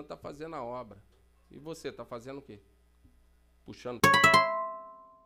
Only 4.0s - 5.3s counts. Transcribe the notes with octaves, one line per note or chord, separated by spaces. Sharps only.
C#5
B5
E5
C6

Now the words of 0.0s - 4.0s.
está fazendo a obra. E você está fazendo o quê? Puxando